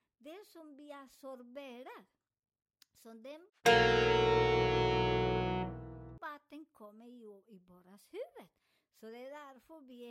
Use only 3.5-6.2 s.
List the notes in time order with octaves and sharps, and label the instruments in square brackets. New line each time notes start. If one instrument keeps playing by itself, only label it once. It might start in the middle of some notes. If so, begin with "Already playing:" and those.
[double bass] B1 E3 [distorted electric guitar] F#3 [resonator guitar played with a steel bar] A#3 [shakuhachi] A4